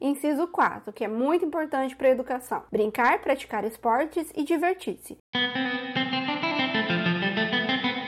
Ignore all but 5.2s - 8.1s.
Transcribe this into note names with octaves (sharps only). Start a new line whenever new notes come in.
B3
C4
B3
C4
C4
D4
E4
D4
C4
A3
F3
F3
G3
A3
B3
C4
B3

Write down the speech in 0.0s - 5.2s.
Inciso 4, que é muito importante para a educação, brincar, praticar esportes e divertir-se.